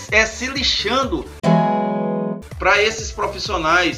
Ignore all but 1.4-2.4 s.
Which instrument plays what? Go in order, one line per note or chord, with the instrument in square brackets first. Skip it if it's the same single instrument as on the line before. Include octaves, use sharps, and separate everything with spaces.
[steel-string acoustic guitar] E3 F#3 G#3 B3 G#4 C#5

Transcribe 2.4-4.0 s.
para esses profissionais,